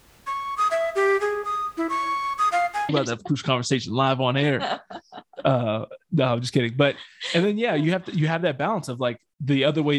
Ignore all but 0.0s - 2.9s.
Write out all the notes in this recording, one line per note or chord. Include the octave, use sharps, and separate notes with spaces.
C#6
D#6
E5
G4
G#4
D#6
E4
C#6
D#6
F5
G#5